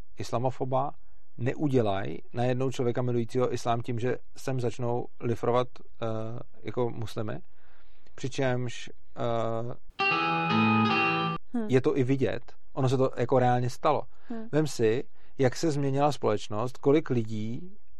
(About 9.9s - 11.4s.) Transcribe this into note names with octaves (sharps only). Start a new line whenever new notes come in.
G4
E3 G#4
A2 G#4
G#4
E3 G4